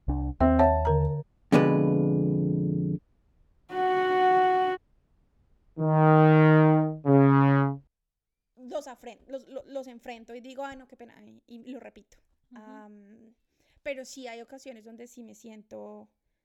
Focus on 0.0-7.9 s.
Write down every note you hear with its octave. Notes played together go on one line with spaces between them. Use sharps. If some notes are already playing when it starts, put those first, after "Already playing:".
C2 D4
D#2 C4 E5
C#5 E5 F#5 A5
D3 A#4 A#5
F2 B2 D3 G#3 B4
F#4 F#5
D#3
C#3